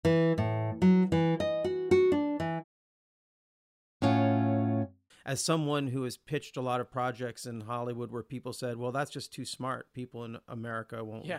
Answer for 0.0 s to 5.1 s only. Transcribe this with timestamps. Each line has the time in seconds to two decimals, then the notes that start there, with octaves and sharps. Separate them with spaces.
0.05 E3
0.38 A2
0.82 F#3
1.12 E3
1.40 D#5
1.64 F#4
1.91 F#4
2.12 D4
2.40 E3
4.02 A2 C#4 F4 F#5